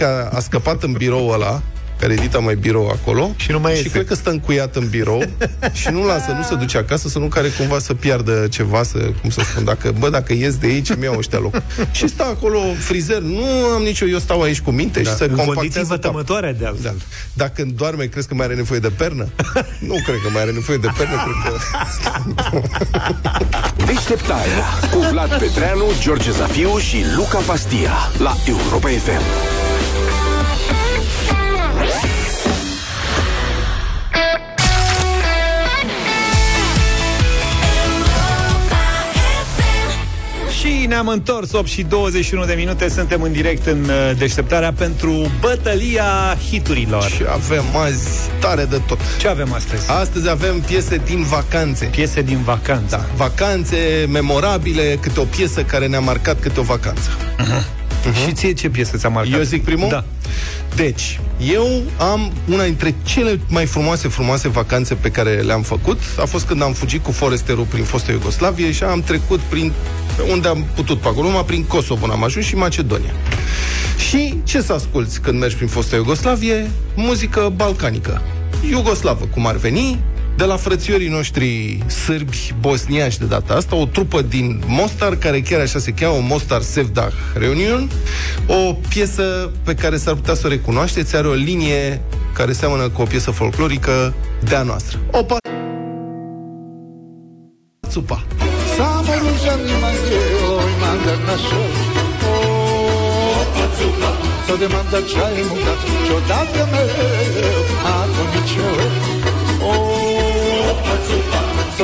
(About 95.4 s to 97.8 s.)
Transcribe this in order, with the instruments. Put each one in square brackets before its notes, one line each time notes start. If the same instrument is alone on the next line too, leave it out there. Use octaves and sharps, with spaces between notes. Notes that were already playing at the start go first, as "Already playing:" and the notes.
[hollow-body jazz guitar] B2 E3 A#3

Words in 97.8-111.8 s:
Țupa. Samo ružanima djeloj manda našo Co de manda čaj muda